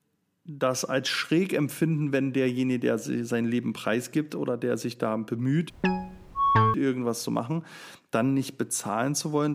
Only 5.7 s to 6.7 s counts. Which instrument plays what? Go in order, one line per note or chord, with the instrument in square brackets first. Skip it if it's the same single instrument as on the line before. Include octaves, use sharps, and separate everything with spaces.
[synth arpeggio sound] F#3 G#5 D#7
[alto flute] C#6
[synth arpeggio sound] A2 A4 G6